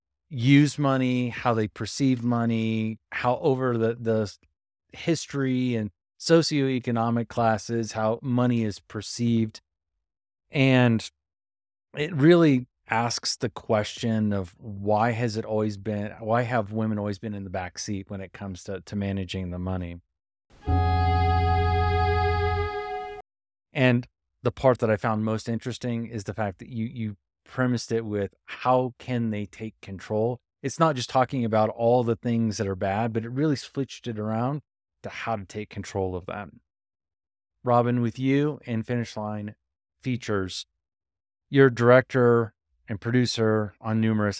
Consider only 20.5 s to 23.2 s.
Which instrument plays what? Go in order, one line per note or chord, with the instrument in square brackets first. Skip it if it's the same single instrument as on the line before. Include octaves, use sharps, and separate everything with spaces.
[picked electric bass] D1 F2 C#4 [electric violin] G#4 [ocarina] F#5